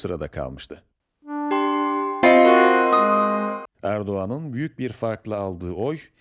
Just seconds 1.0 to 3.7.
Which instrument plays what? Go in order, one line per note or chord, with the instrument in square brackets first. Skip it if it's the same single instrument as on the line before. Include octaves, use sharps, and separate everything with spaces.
[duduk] D4
[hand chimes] G4 G5 C6
[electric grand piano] C4 D#5 [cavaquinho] F4 [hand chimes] C5 B5 C#7
[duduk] F#4 [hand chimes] A#4 C6 F#6
[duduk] G#3 [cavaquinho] D#6